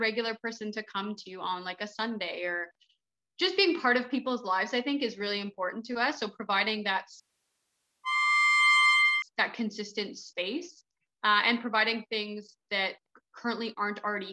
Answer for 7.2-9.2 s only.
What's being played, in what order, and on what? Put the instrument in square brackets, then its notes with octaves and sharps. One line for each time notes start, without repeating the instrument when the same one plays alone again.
[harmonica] C6 D6